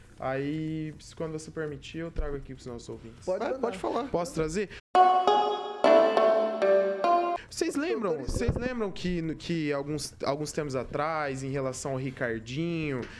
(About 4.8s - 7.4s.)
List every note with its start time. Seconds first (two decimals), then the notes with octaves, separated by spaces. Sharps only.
4.95 F#4
5.27 G#4
5.84 A3 D4 E4
6.17 A3
6.62 G3
7.04 F4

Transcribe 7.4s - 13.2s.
Vocês lembram? Vocês lembram que, que alguns, alguns tempos atrás, em relação ao Ricardinho,